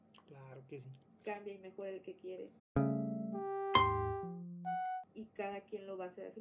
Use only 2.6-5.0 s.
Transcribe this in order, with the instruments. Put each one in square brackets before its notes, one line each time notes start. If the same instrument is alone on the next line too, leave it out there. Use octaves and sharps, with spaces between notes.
[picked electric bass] C#3 [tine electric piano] G3 A3 E5
[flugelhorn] G4
[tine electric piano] D#2 G#2 [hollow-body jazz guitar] C6
[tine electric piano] F3
[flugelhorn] F#5